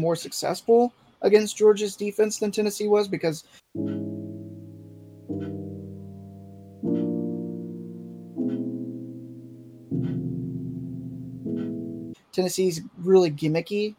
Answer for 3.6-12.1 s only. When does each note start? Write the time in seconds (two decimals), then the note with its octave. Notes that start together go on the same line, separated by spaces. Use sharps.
3.75 G#2 E3 G#3 C#4
5.29 G2 D#3 G3
6.83 A2 F3 A#3 D4
8.36 B2 G#3 C4 E4
9.91 E1 D2 C3 F3
11.45 A2 E3 G#3 B3